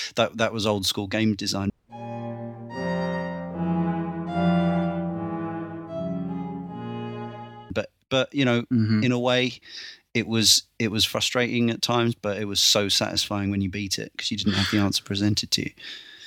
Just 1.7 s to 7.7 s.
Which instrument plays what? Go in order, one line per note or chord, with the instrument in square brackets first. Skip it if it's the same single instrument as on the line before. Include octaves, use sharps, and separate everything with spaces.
[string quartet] A#2 G3 G#5
F2 C3 G3 A#5
F2 E3 G#3
F2 E3 G3 F5
G#2 E3 G#3
F2 C#3 G3 E5
G#4
A#2 G#3 G#4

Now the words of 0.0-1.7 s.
that that was old school game design.